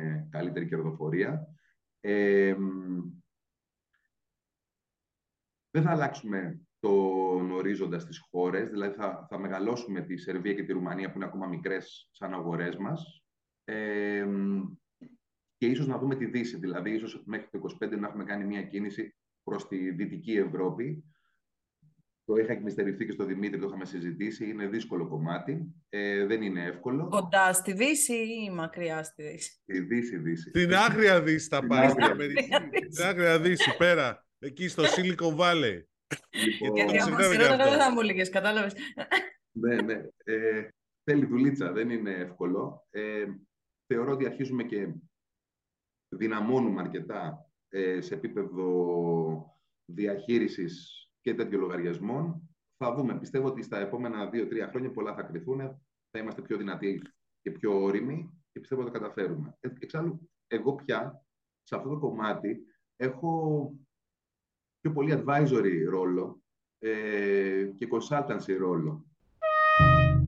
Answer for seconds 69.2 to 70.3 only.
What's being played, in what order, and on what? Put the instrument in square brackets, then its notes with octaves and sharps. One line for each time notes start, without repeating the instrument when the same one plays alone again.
[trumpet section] D#5
[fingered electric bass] E1 C3 D#3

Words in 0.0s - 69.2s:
καλύτερη κερδοφορία. Ε, δεν θα αλλάξουμε τον ορίζοντα στις χώρες, δηλαδή θα, θα μεγαλώσουμε τη Σερβία και τη Ρουμανία που είναι ακόμα μικρές σαν αγορές μας ε, και ίσως να δούμε τη Δύση, δηλαδή ίσως μέχρι το 2025 να έχουμε κάνει μια κίνηση προς τη Δυτική Ευρώπη. Το είχα εκμυστερηθεί και στο Δημήτρη, το είχαμε συζητήσει. Είναι δύσκολο κομμάτι. Ε, δεν είναι εύκολο. Κοντά στη Δύση ή μακριά στη Δύση; Στη Δύση, Δύση. Στην άγρια Δύση θα πάει. Στην άγρια Δύση, πέρα. Εκεί στο Silicon Valley. Λοιπόν, Γιατί από δεν θα μου έλεγες, κατάλαβες. ναι, ναι. Ε, θέλει δουλίτσα, δεν είναι εύκολο. Ε, θεωρώ ότι αρχίζουμε και δυναμώνουμε αρκετά ε, σε επίπεδο διαχείρισης και τέτοιων λογαριασμών. Θα δούμε. Πιστεύω ότι στα επόμενα δύο-τρία χρόνια πολλά θα κρυθούν. Θα είμαστε πιο δυνατοί και πιο όριμοι και πιστεύω ότι θα καταφέρουμε. Ε, εξάλλου, εγώ πια σε αυτό το κομμάτι έχω πιο πολύ advisory ρόλο ε, και consultancy ρόλο.